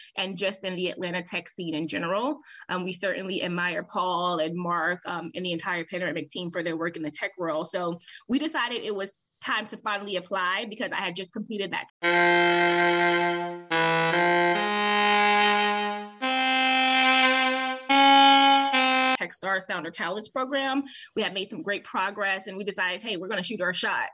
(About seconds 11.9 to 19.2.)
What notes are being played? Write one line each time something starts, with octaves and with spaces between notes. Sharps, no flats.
F3
E3
F3
G#3
C4
C#4
C4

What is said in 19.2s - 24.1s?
Techstars Founder Catalyst program. We had made some great progress and we decided, hey, we're going to shoot our shot.